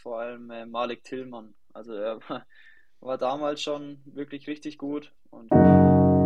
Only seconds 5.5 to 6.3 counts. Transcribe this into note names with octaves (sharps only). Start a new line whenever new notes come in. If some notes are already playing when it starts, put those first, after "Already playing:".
F#2 C#3 F#3 D#4 F#4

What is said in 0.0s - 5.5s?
vor allem äh, Malik Tillmann. Also er war, damals schon wirklich richtig gut und